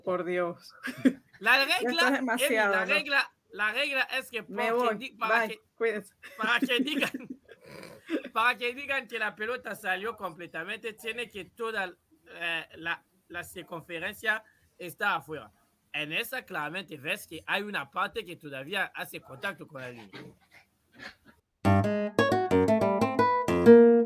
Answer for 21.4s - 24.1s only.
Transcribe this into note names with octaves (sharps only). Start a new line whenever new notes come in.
G2
G#3
C#5
F#4
F#2
A3
G3
C4
B4
F2
A#3